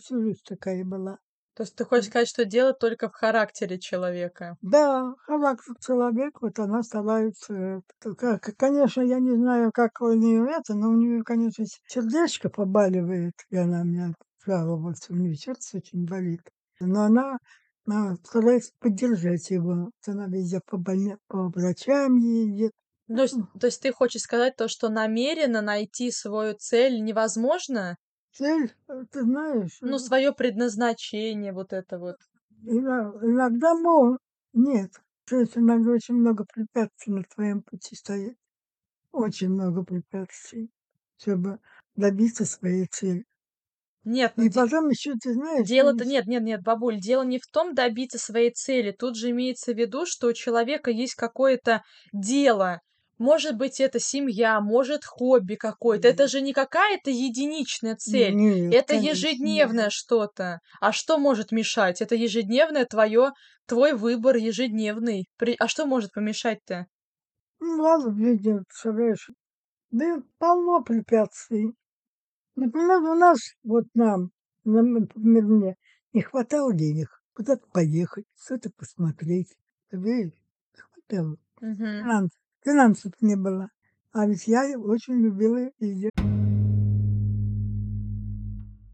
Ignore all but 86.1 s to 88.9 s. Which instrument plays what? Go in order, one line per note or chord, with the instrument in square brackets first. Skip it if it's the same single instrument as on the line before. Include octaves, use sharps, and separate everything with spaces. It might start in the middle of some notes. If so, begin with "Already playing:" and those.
[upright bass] G1 G#2